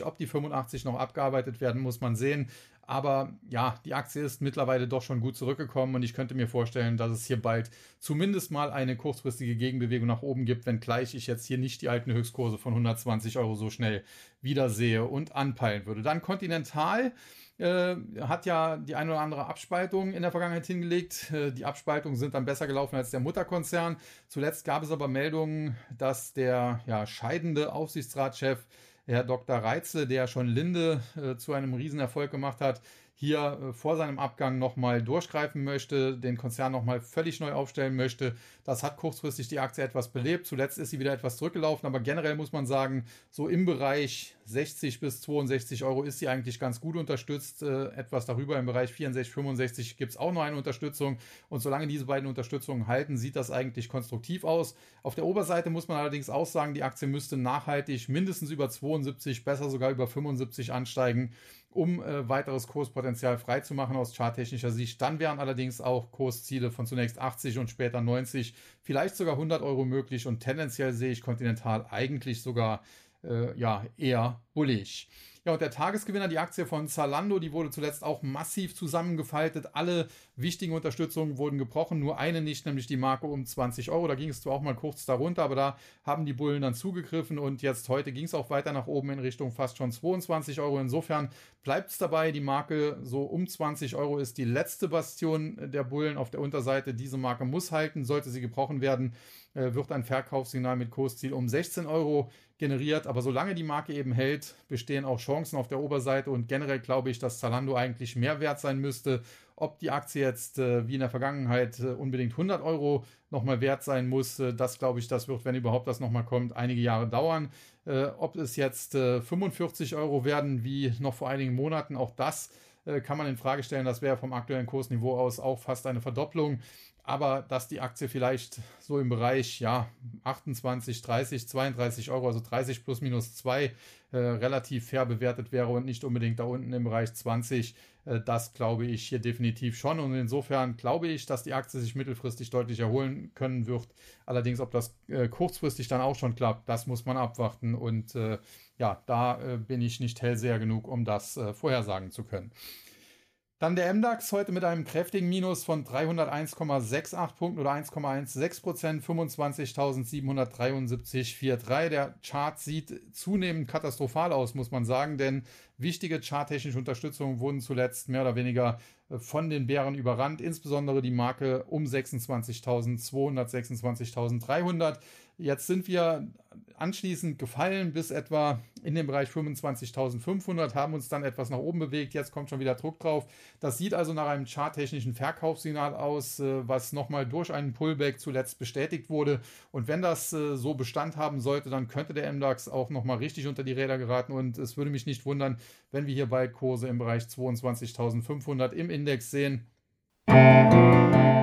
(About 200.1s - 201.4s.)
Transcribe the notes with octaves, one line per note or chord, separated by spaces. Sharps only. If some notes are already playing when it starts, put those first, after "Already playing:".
C3 A3
D4
B2 F3
D4
C3 A3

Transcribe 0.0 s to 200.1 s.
Ob die 85 noch abgearbeitet werden, muss man sehen. Aber ja, die Aktie ist mittlerweile doch schon gut zurückgekommen und ich könnte mir vorstellen, dass es hier bald zumindest mal eine kurzfristige Gegenbewegung nach oben gibt, wenngleich ich jetzt hier nicht die alten Höchstkurse von 120 Euro so schnell wiedersehe und anpeilen würde. Dann Continental äh, hat ja die eine oder andere Abspaltung in der Vergangenheit hingelegt. Äh, die Abspaltungen sind dann besser gelaufen als der Mutterkonzern. Zuletzt gab es aber Meldungen, dass der ja, scheidende Aufsichtsratschef Herr Dr. Reitzel, der schon Linde äh, zu einem Riesenerfolg gemacht hat, hier äh, vor seinem Abgang nochmal durchgreifen möchte, den Konzern nochmal völlig neu aufstellen möchte. Das hat kurzfristig die Aktie etwas belebt. Zuletzt ist sie wieder etwas zurückgelaufen, aber generell muss man sagen, so im Bereich 60 bis 62 Euro ist sie eigentlich ganz gut unterstützt. Äh, etwas darüber im Bereich 64, 65 gibt es auch noch eine Unterstützung. Und solange diese beiden Unterstützungen halten, sieht das eigentlich konstruktiv aus. Auf der Oberseite muss man allerdings auch sagen, die Aktie müsste nachhaltig mindestens über 72, besser sogar über 75 ansteigen um äh, weiteres Kurspotenzial freizumachen aus charttechnischer Sicht. Dann wären allerdings auch Kursziele von zunächst 80 und später 90, vielleicht sogar 100 Euro möglich und tendenziell sehe ich Continental eigentlich sogar äh, ja eher bullig. Ja, und der Tagesgewinner, die Aktie von Zalando, die wurde zuletzt auch massiv zusammengefaltet. Alle wichtigen Unterstützungen wurden gebrochen, nur eine nicht, nämlich die Marke um 20 Euro. Da ging es zwar auch mal kurz darunter, aber da haben die Bullen dann zugegriffen und jetzt heute ging es auch weiter nach oben in Richtung fast schon 22 Euro. Insofern bleibt es dabei, die Marke so um 20 Euro ist die letzte Bastion der Bullen auf der Unterseite. Diese Marke muss halten, sollte sie gebrochen werden äh, wird ein Verkaufssignal mit Kursziel um 16 Euro generiert. Aber solange die Marke eben hält, bestehen auch Chancen auf der Oberseite und generell glaube ich, dass Zalando eigentlich mehr wert sein müsste. Ob die Aktie jetzt äh, wie in der Vergangenheit äh, unbedingt 100 Euro nochmal wert sein muss, äh, das glaube ich, das wird, wenn überhaupt das nochmal kommt, einige Jahre dauern. Äh, ob es jetzt 45 Euro werden wie noch vor einigen Monaten, auch das kann man in Frage stellen. Das wäre vom aktuellen Kursniveau aus auch fast eine Verdopplung aber dass die Aktie vielleicht so im Bereich ja 28, 30, 32 Euro, also 30 plus minus 2, äh, relativ fair bewertet wäre und nicht unbedingt da unten im Bereich 20, äh, das glaube ich hier definitiv schon. Und insofern glaube ich, dass die Aktie sich mittelfristig deutlich erholen können wird. Allerdings, ob das äh, kurzfristig dann auch schon klappt, das muss man abwarten. Und äh, ja, da äh, bin ich nicht hellseher genug, um das äh, vorhersagen zu können. Dann der MDAX heute mit einem kräftigen Minus von 301,68 Punkten oder 1,16 Prozent, 25.773,43. Der Chart sieht zunehmend katastrophal aus, muss man sagen, denn wichtige charttechnische Unterstützungen wurden zuletzt mehr oder weniger von den Bären überrannt, insbesondere die Marke um 26.200, 26.300. Jetzt sind wir anschließend gefallen bis etwa in den Bereich 25.500, haben uns dann etwas nach oben bewegt. Jetzt kommt schon wieder Druck drauf. Das sieht also nach einem charttechnischen Verkaufssignal aus, äh, was nochmal durch einen Pullback zuletzt bestätigt wurde. Und wenn das äh, so Bestand haben sollte, dann könnte der MDAX auch nochmal richtig unter die Räder geraten. Und es würde mich nicht wundern, wenn wir hier bald Kurse im Bereich 22.500 im Index sehen,